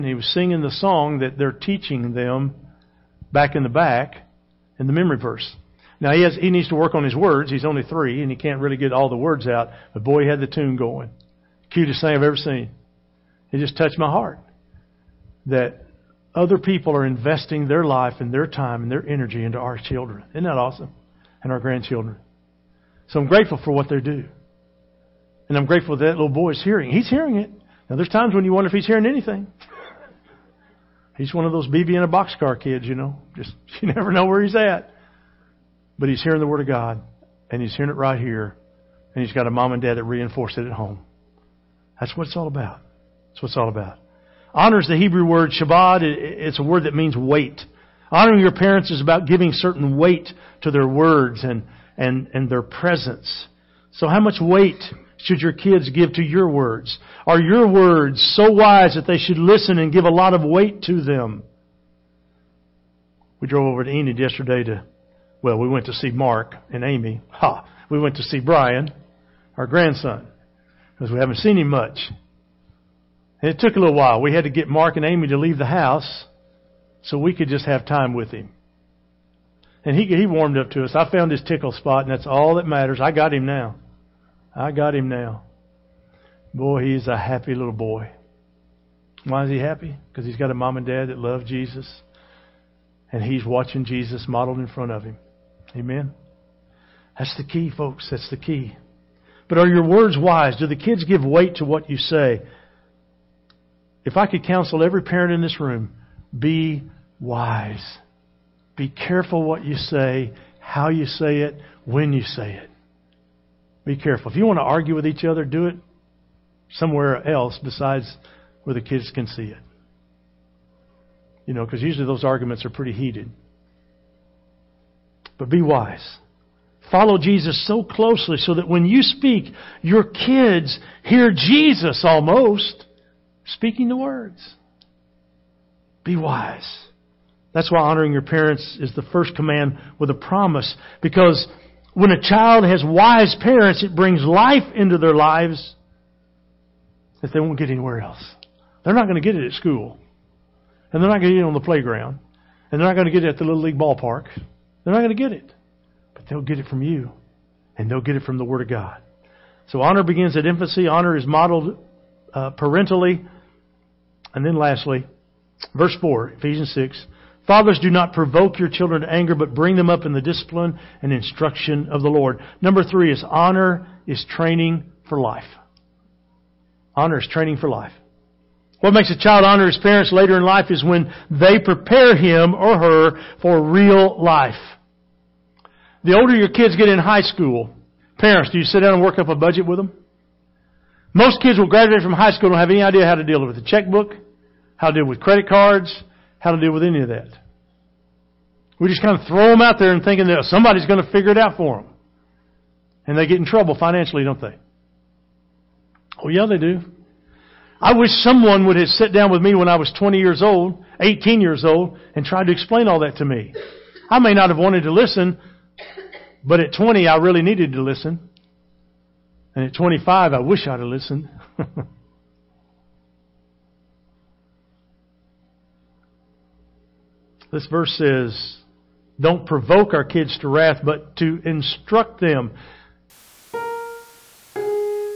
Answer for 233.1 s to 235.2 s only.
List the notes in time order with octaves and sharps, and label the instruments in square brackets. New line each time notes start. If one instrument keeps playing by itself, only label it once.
[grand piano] A#4
G#4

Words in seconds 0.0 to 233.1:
He was singing the song that they're teaching them back in the back in the memory verse. Now he has he needs to work on his words. He's only three and he can't really get all the words out. But boy, he had the tune going. Cutest thing I've ever seen. It just touched my heart that other people are investing their life and their time and their energy into our children. Isn't that awesome? And our grandchildren. So I'm grateful for what they do. And I'm grateful that, that little boy is hearing. He's hearing it. Now there's times when you wonder if he's hearing anything. He's one of those BB in a boxcar kids, you know. Just you never know where he's at. But he's hearing the Word of God. And he's hearing it right here. And he's got a mom and dad that reinforce it at home. That's what it's all about. That's what it's all about. Honor is the Hebrew word Shabbat. It's a word that means weight. Honoring your parents is about giving certain weight to their words and, and, and their presence. So how much weight should your kids give to your words? Are your words so wise that they should listen and give a lot of weight to them? We drove over to Enid yesterday to, well, we went to see Mark and Amy. Ha! We went to see Brian, our grandson, because we haven't seen him much. And it took a little while. We had to get Mark and Amy to leave the house so we could just have time with him. And he, he warmed up to us. I found his tickle spot, and that's all that matters. I got him now. I got him now. Boy, he's a happy little boy. Why is he happy? Because he's got a mom and dad that love Jesus, and he's watching Jesus modeled in front of him. Amen? That's the key, folks. That's the key. But are your words wise? Do the kids give weight to what you say? If I could counsel every parent in this room, be wise. Be careful what you say, how you say it, when you say it. Be careful. If you want to argue with each other, do it somewhere else besides where the kids can see it. You know, because usually those arguments are pretty heated. But be wise. Follow Jesus so closely so that when you speak, your kids hear Jesus almost speaking the words. Be wise. That's why honoring your parents is the first command with a promise. Because when a child has wise parents, it brings life into their lives that they won't get anywhere else. They're not going to get it at school. and they're not going to get it on the playground, and they're not going to get it at the Little League ballpark. They're not going to get it. But they'll get it from you, and they'll get it from the Word of God. So honor begins at infancy. Honor is modeled uh, parentally. And then lastly, verse 4, Ephesians 6. Fathers, do not provoke your children to anger, but bring them up in the discipline and instruction of the Lord. Number three is honor is training for life. Honor is training for life. What makes a child honor his parents later in life is when they prepare him or her for real life. The older your kids get in high school, parents, do you sit down and work up a budget with them? Most kids will graduate from high school and don't have any idea how to deal with a checkbook, how to deal with credit cards, how to deal with any of that. We just kind of throw them out there and thinking that somebody's going to figure it out for them. And they get in trouble financially, don't they? Oh yeah, they do. I wish someone would have sat down with me when I was 20 years old, 18 years old, and tried to explain all that to me. I may not have wanted to listen, but at 20 I really needed to listen. And at 25 I wish I'd have listened. this verse says, don't provoke our kids to wrath, but to instruct them.